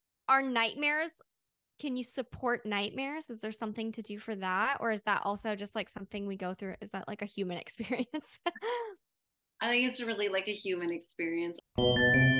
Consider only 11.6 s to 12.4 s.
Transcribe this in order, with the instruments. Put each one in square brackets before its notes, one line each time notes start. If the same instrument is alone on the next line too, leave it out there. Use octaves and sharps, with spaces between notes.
[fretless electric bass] B2 [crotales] G7
[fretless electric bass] B2 [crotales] A6
[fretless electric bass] C3 [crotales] D7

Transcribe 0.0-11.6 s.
our nightmares can you support nightmares? Is there something to do for that? Or is that also just like something we go through? Is that like a human experience i think it's really like a human experience.